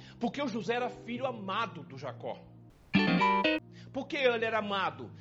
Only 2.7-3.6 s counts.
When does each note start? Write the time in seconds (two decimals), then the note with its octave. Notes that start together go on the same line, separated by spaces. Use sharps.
2.95 G3 D4 D#4 F#4 A4
3.07 F3 F#3 A#3 C4 C#4 D#4
3.19 G3 F#4 A#4 A5 B5
3.44 D#4 B4 C5 D#5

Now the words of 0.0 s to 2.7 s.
Porque o José era filho amado do Jacó.